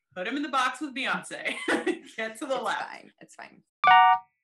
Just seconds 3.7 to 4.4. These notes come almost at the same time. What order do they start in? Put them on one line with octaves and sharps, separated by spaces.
D6 F#5 A#5